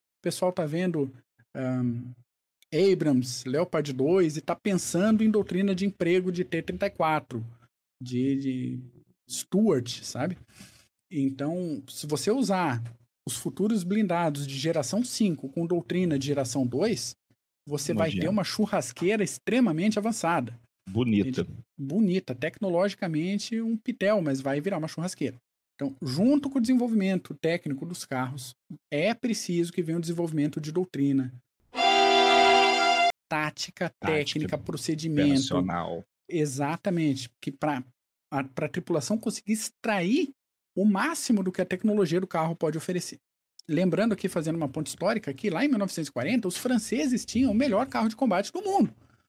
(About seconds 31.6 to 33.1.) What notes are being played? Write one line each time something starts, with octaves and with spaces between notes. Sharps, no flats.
B3 E4 G4 F5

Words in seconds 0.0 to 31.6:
pessoal tá vendo ahn, Abrams, Leopard 2 e tá pensando em doutrina de emprego de T-34, de, de Stuart, sabe? Então, se você usar os futuros blindados de geração 5 com doutrina de geração 2, você Não vai ter uma churrasqueira extremamente avançada Bonita. bonita, tecnologicamente um pitel, mas vai virar uma churrasqueira. Então, junto com o desenvolvimento técnico dos carros, é preciso que venha o desenvolvimento de doutrina,